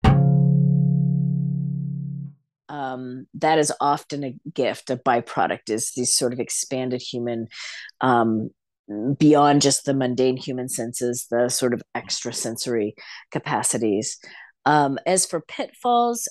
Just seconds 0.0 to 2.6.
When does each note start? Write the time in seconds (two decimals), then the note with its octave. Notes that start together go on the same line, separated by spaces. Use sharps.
0.04 C#3 F3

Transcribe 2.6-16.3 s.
um, that is often a gift, a byproduct is these sort of expanded human um, beyond just the mundane human senses, the sort of extrasensory capacities Um, as for pitfalls,